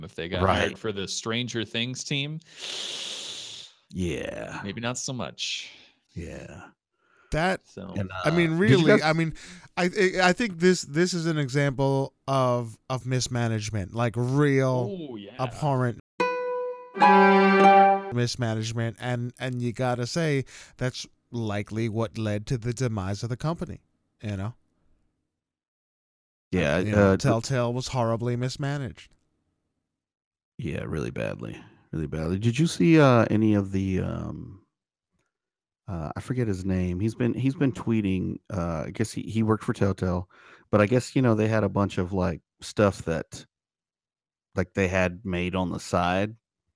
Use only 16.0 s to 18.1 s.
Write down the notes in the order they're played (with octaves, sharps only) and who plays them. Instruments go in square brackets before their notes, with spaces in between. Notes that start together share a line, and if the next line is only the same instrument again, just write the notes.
[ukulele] B4
[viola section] G3 G4 [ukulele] C#5 G#5 B5
[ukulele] D5 G5